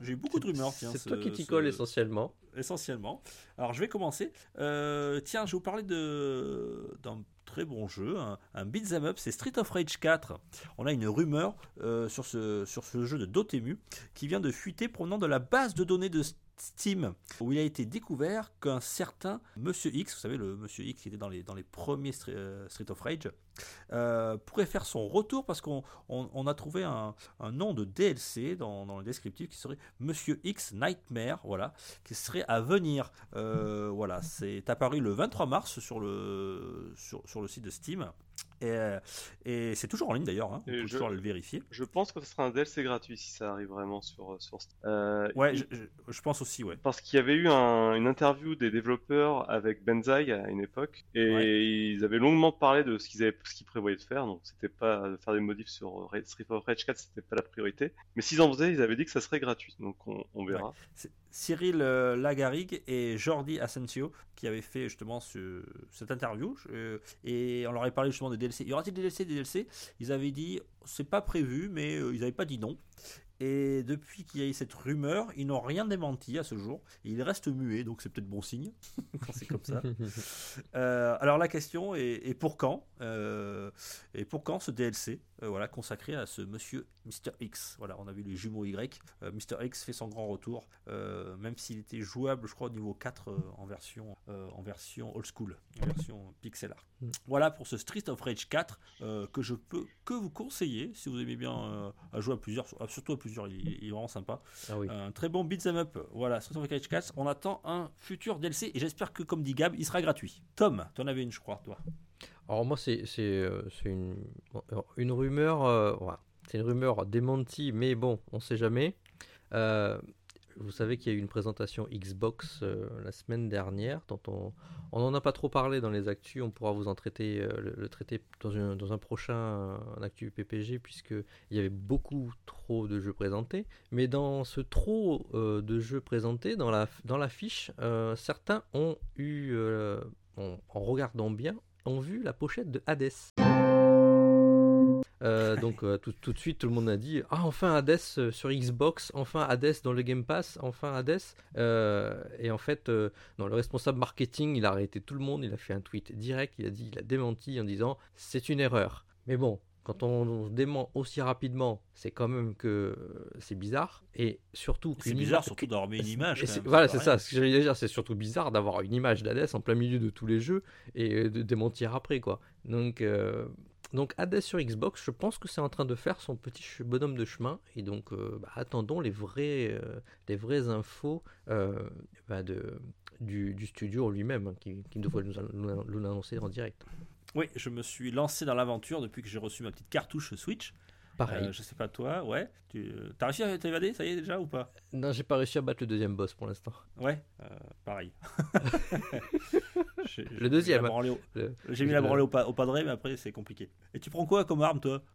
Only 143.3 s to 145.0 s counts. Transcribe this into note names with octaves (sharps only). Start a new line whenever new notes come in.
C3 C4 C5 A5